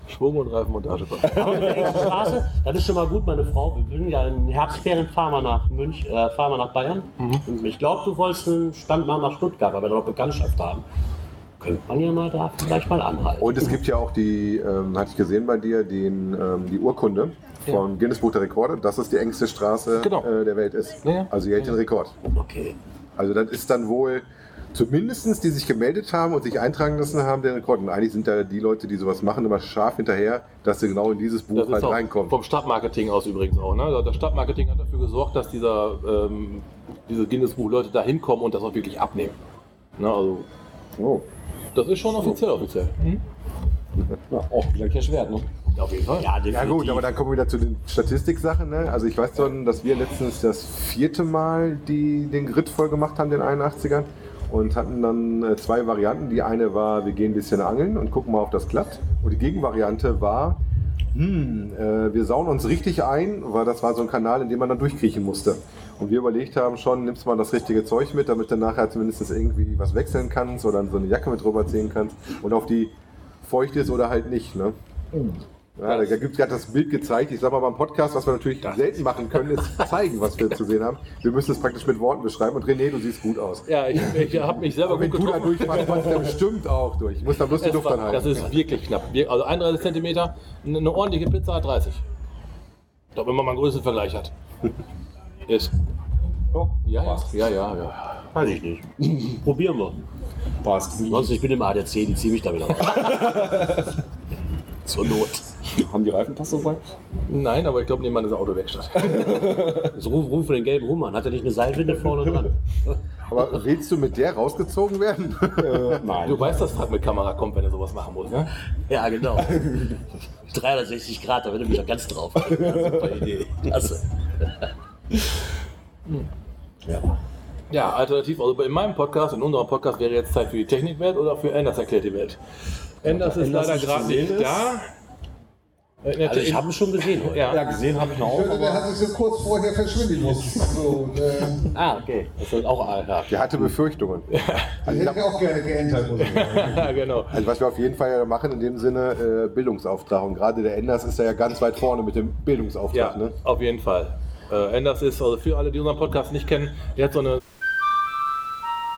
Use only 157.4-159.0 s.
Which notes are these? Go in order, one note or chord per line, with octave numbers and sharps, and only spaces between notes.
G6
D6
E6
A#5